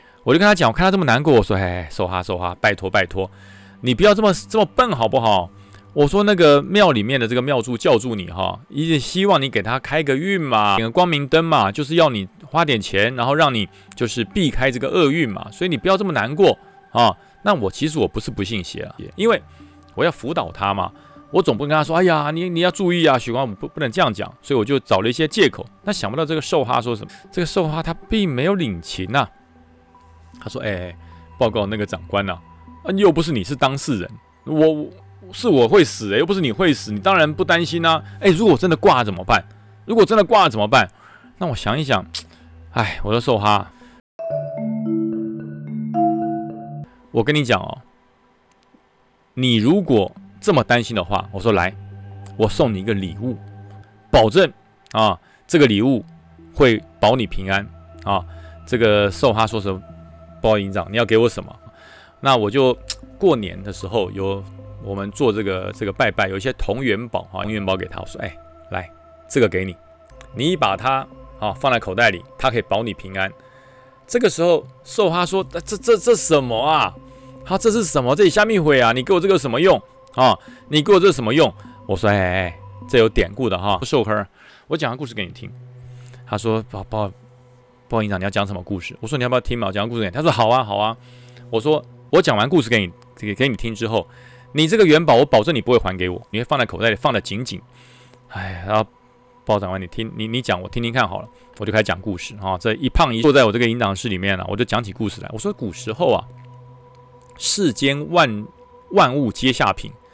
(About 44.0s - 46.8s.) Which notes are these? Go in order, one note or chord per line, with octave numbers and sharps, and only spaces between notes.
E5
D3 D5
A3
E4
D3
D3
A3
E4 F5
D3
D3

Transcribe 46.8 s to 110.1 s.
我跟你讲哦，你如果这么担心的话，我说来，我送你一个礼物。”保证啊，这个礼物会保你平安啊！这个寿哈说什么？包营长，你要给我什么？那我就过年的时候有我们做这个这个拜拜，有一些同元宝啊，元宝给他，我说哎，来这个给你，你把它啊放在口袋里，它可以保你平安。这个时候寿哈说这这这什么啊？他这是什么？这里下面会啊？你给我这个什么用啊？你给我这什么用？我说哎哎。这有典故的哈，不受坑，我讲个故事给你听。他说：“包包报营长你要讲什么故事？我说你要不要听嘛？我讲个故事给你。他说好啊好啊。我说我讲完故事给你这个给你听之后，你这个元宝我保证你不会还给我，你会放在口袋里放的紧紧。哎，然后报长官你听你你讲我听听看好了，我就开始讲故事啊。这一胖一坐在我这个营长室里面了，我就讲起故事来。我说古时候啊，世间万万物皆下品，